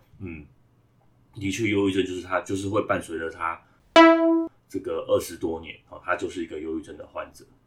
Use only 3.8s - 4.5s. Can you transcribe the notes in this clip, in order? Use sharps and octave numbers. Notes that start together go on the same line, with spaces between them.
E4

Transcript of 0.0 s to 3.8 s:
嗯，的确，忧郁症就是他，就是会伴随着他